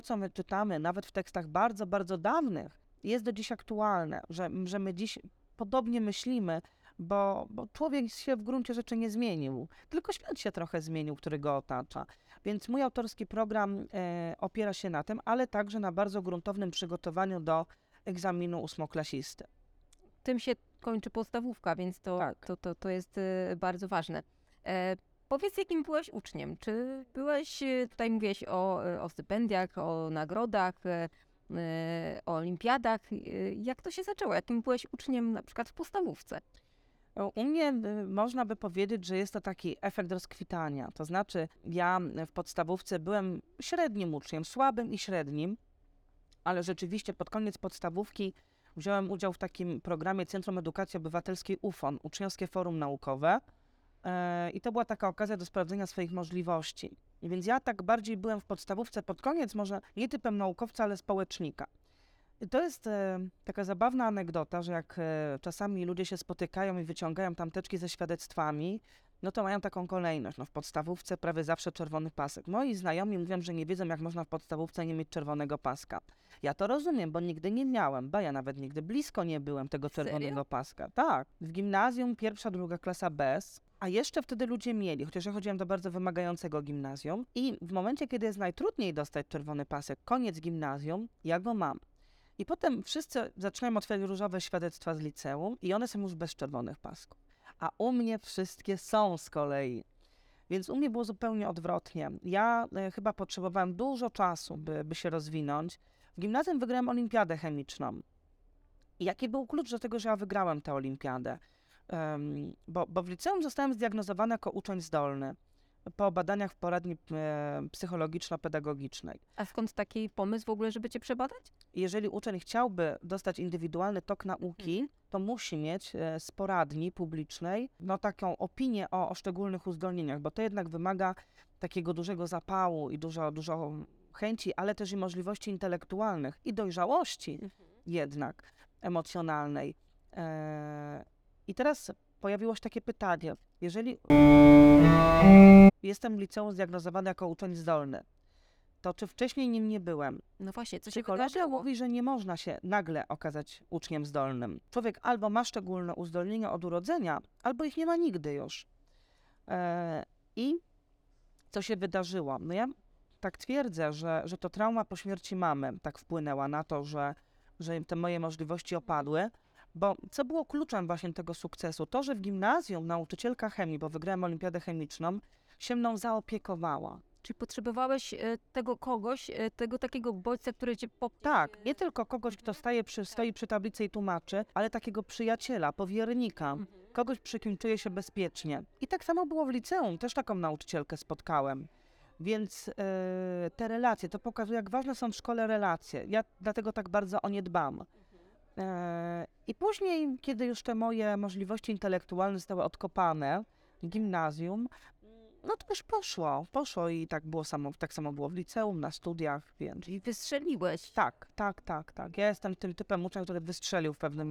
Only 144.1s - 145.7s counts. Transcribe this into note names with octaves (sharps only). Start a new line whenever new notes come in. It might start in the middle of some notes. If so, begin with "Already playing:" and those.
Already playing: D3
E3
G3